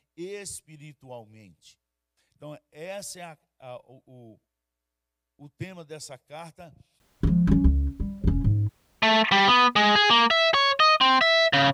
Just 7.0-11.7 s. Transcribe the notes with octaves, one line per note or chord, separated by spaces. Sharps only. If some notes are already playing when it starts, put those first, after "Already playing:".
F3 G#3
F#3 C#4
C#2
G3
E1 C#4
G#2
A3
G3
B3
G#3
G#4
A#3
E5
C#5
D#5
C4
E5
C#3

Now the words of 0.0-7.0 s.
espiritualmente. Então, essa é a, a, o, o tema dessa carta